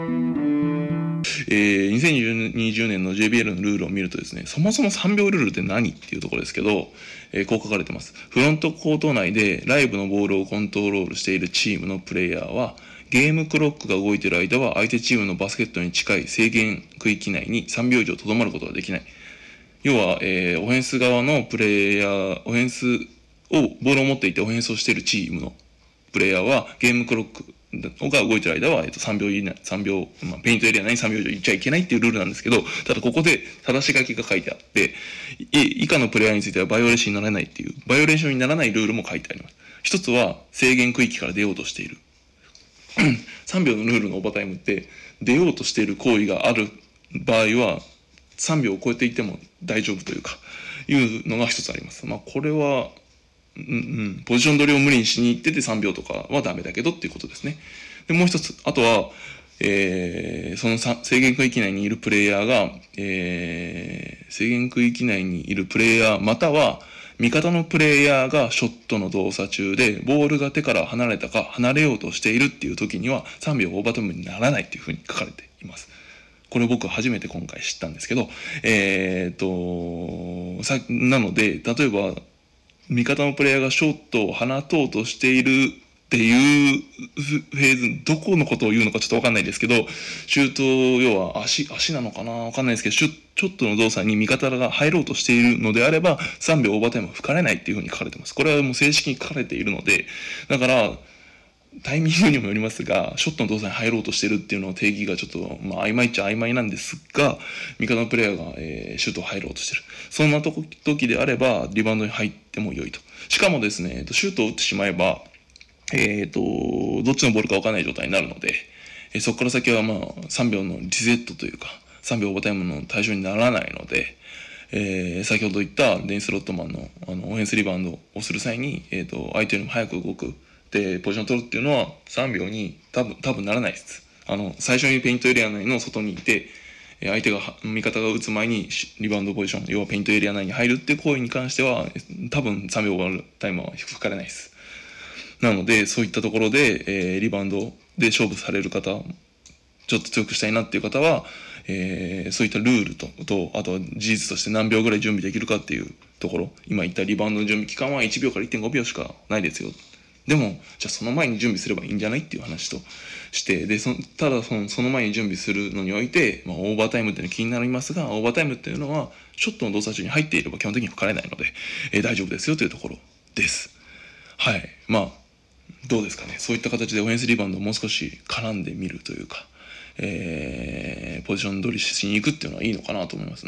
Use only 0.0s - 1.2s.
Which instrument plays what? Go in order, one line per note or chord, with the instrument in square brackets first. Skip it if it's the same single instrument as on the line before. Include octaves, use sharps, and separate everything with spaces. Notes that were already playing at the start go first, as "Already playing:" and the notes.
Already playing: [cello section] E3
[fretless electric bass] B3
[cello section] D3 [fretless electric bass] D4
[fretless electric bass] E3
E3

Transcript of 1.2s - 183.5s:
えー、2020年の JBL のルールを見るとですね、そもそも3秒ルールって何っていうところですけど、えー、こう書かれてます。フロントコート内でライブのボールをコントロールしているチームのプレイヤーは、ゲームクロックが動いている間は相手チームのバスケットに近い制限区域内に3秒以上とどまることができない。要は、えー、オフェンス側のプレイヤー、オフェンスを、ボールを持っていてオフェンスをしているチームの プレイヤーはゲームクロックが動いてる間は、えっと、3秒以内、3秒、まあ、ペイントエリア内に3秒以上いちゃいけないっていうルールなんですけど、ただここで但し書きが書いてあって、以下のプレイヤーについてはバイオレーションにならないっていう、バイオレーションにならないルールも書いてあります。一つは制限区域から出ようとしている。3秒のルールのオーバータイムって、出ようとしている行為がある場合は、3秒を超えていても大丈夫というか、いうのが一つあります。まあ、これは、うんう ん、ポジション取りを無理にしに行ってて3秒とかはダメだけどっていうことですね。で、もう一つ、あとは、えー、その制限区域内にいるプレイヤーが、えー、制限区域内にいるプレイヤー、または、味方のプレイヤーがショットの動作中で、ボールが手から離れたか離れようとしているっていう時には、3秒オーバートムにならないっていうふうに書かれています。これ僕初めて今回知ったんですけど、えー、っと、さ、なので、例えば、味方のプレイヤーがショットを放とうとしているっていうフェーズ、どこのことを言うのかちょっとわかんないですけど、シュート、要は足、足なのかな？わかんないですけど、シュショットの動作に味方が入ろうとしているのであれば、3秒オーバータイムは吹かれないっていうふうに書かれてます。これはもう正式に書かれているので、だから、タイミングにもよりますが、ショットの動作に入ろうとしてるっていうのを定義がちょっと、まあ、曖昧っちゃ曖昧なんですが、味方のプレイヤーが、えー、シュートを入ろうとしてる。そんな時であれば、リバウンドに入っても良いと。しかもですね、シュートを打ってしまえば、えっ、ー、と、どっちのボールかわからない状態になるので、えー、そこから先はまあ、3秒のリセットというか、3秒オーバータイムの対象にならないので、えー、先ほど言ったデンスロットマンのあのオフェンスリバウンドをする際に、えっ、と、相手よりも早く動く。で、ポジションを取るっていうのは3秒に多分、多分ならないです。あの、最初にペイントエリア内の外にいて、相手が、味方が打つ前にリバウンドポジション、要はペイントエリア内に入るっていう行為に関しては、多分3秒終わるタイムは吹かれないです。なので、そういったところで、えー、リバウンドで勝負される方、ちょっと強くしたいなっていう方は、えー、そういったルールと、と、あとは事実として何秒ぐらい準備できるかっていうところ、今言ったリバウンドの準備期間は1秒から1.5秒しかないですよ。でも、じゃあその前に準備すればいいんじゃないっていう話として、で、そただそのその前に準備するのにおいて、まあ、オーバータイムっていうのは気になりますが、オーバータイムっていうのは、ショットの動作中に入っていれば基本的に吹かれないので、えー、大丈夫ですよというところです。はい。まあ、どうですかね？そういった形でオフェンスリバウンドをもう少し絡んでみるというか、えー、ポジション取りしに行くっていうのはいいのかなと思います。